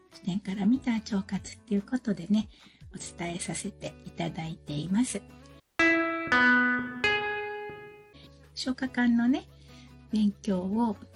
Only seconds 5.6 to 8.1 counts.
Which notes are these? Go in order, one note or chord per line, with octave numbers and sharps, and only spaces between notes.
E4
B3
G#4